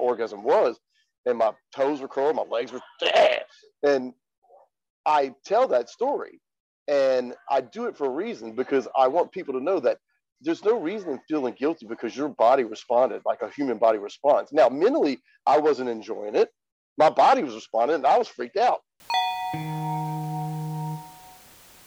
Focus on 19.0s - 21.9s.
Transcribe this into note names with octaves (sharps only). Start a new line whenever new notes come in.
F#5 A#5
D#3